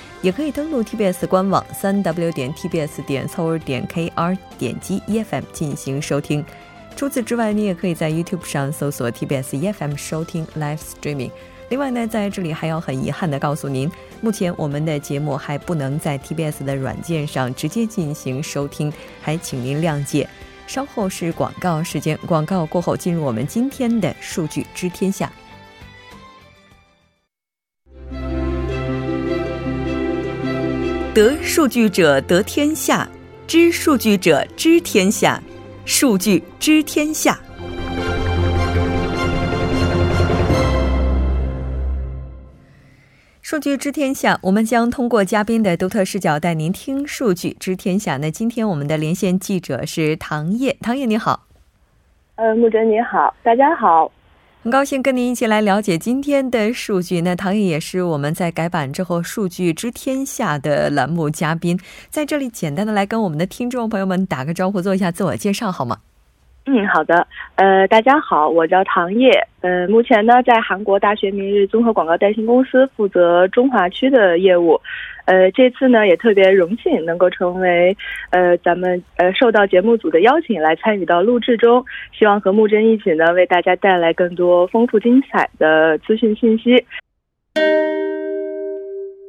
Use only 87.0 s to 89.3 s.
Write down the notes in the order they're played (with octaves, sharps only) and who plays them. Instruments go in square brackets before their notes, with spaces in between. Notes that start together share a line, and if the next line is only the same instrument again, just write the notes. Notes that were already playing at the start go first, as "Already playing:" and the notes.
[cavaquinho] D#4 [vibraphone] G4